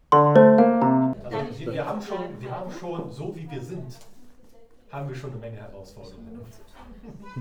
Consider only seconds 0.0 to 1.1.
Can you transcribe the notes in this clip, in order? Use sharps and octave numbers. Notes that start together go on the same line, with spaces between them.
D3 C6
A3 C5
A#3 F5
C3 A#5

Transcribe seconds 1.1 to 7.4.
Also wir, wir, haben schon, wir haben schon, so wie wir sind, haben wir schon eine Menge Herausforderungen.